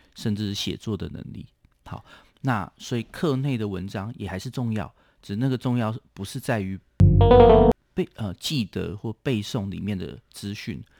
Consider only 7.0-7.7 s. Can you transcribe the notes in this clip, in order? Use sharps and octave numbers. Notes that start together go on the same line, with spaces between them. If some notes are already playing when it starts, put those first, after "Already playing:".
Already playing: G1 F#2 D3 F3
A#3
B3
A#3
A3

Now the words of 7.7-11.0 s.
背呃记得或背诵里面的资讯，